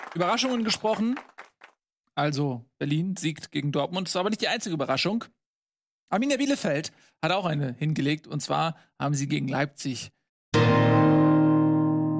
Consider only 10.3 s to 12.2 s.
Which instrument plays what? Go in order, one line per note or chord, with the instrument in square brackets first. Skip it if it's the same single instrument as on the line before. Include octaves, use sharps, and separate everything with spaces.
[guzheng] A#2 D#3 C4 D#4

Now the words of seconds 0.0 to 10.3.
Überraschungen gesprochen. Also Berlin siegt gegen Dortmund, das ist aber nicht die einzige Überraschung. Arminia Bielefeld hat auch eine hingelegt und zwar haben sie gegen Leipzig